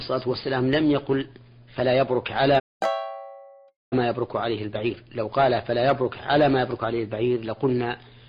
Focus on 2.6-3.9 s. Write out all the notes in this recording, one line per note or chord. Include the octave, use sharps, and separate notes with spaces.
C#5 E5 G5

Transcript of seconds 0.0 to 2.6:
الصلاة والسلام لم يقل فلا يبرك على